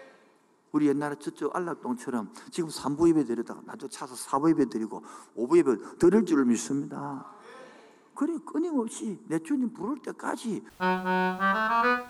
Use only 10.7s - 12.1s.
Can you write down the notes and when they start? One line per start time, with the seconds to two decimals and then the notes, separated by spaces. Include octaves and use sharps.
10.81 F#3
11.04 F#3
11.40 G3
11.53 A3
11.68 A#3
11.82 B3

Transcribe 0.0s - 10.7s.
우리 옛날에 저쪽 안락동처럼 지금 3부 예배 드리다가 나도 차서 4부 예배 드리고 5부 예배 드릴 줄 믿습니다. 그래 끊임없이 내 주님 부를 때까지